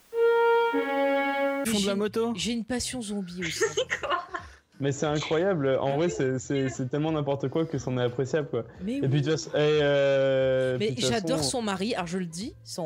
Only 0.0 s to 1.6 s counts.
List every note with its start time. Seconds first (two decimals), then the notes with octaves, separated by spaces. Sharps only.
0.16 A#4
0.77 C#4